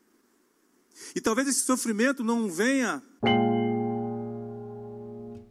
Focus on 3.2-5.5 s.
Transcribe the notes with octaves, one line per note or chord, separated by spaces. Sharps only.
A#2 G#3 F4 G5 C7 F#7